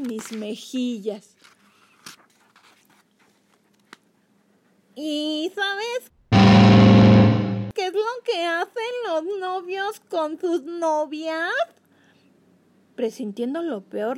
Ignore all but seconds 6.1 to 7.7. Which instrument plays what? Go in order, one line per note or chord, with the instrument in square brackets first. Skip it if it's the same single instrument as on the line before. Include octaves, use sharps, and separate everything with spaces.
[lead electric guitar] A2 G3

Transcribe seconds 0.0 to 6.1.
mis mejillas. ¿Y sabes